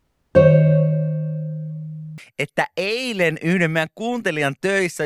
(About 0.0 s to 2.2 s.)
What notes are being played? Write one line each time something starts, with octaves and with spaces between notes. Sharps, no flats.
D#3 C5 C#5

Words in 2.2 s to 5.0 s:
Että eilen yhden meidän kuuntelijan töissä